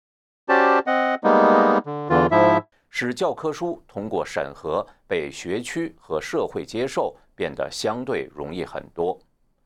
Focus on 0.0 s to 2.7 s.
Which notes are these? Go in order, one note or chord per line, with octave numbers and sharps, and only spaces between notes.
C#4 F#4 G4 C5 D5 A5
C4 D#5 F#5
G3 G#3 A#3 B3 D#4
D3
E2 D3 E3 F4
G#2 F3 E4 E5